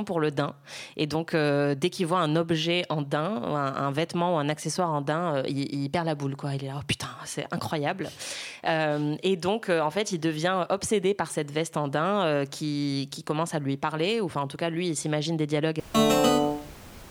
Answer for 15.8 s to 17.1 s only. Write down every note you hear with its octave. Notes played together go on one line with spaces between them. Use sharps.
D3 A3
C4
B3